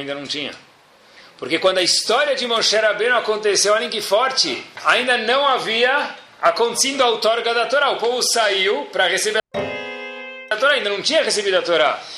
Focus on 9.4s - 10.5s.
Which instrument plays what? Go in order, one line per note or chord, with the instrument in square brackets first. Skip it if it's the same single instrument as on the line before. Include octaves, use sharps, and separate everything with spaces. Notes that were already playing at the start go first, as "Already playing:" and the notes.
[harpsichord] C3 G#3 A3 [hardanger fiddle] B3 G#4 [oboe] C5 [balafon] D5